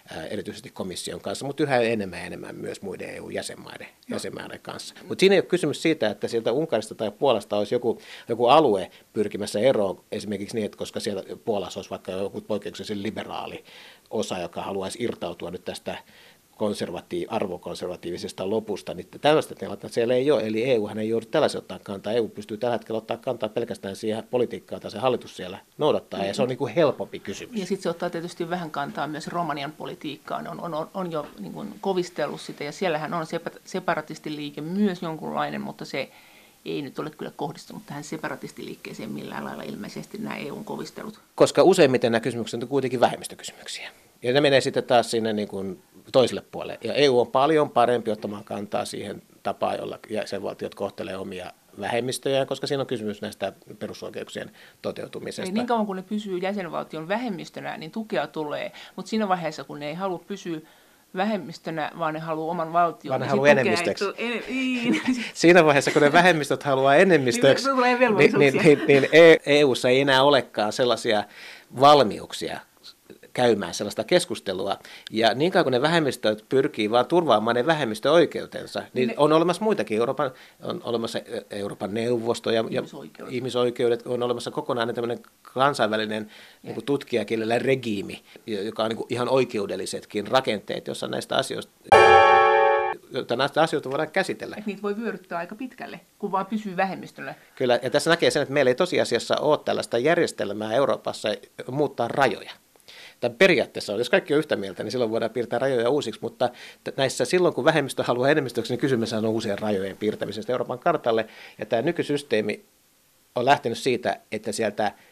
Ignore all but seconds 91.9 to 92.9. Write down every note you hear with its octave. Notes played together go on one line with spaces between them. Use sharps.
F#4 G#4 A4 C#5 G5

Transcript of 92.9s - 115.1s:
joita näistä asioista voidaan käsitellä. Et niitä voi vyöryttää aika pitkälle, kun vaan pysyy vähemmistöllä. Kyllä, ja tässä näkee sen, että meillä ei tosiasiassa ole tällaista järjestelmää Euroopassa muuttaa rajoja tai periaatteessa on, jos kaikki on yhtä mieltä, niin silloin voidaan piirtää rajoja uusiksi, mutta näissä silloin, kun vähemmistö haluaa enemmistöksi, niin kysymys on uusien rajojen piirtämisestä Euroopan kartalle, ja tämä nykysysteemi on lähtenyt siitä, että sieltä